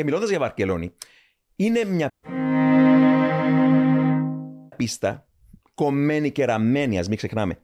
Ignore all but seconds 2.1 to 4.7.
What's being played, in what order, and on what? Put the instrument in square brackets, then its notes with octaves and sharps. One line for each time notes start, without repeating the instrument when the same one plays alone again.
[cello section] D#3 C4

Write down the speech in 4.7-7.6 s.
πίστα κομμένη και ραμμένη, ας μην ξεχνάμε,